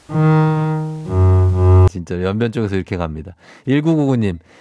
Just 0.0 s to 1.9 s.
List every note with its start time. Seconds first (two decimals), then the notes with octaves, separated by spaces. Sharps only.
0.12 D#3
1.07 F#2
1.54 F#2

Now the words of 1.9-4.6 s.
진짜 연변 쪽에서 이렇게 갑니다. 1999님,